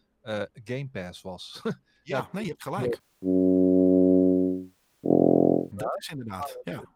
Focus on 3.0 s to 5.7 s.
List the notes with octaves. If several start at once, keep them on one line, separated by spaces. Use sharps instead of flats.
F#2
F1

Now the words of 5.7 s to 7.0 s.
Dat is inderdaad. Ja.